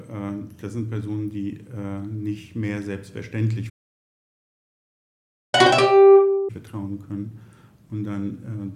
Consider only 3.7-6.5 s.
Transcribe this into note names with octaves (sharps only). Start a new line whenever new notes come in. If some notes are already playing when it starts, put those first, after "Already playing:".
F#5
F#4
G5
E5
G4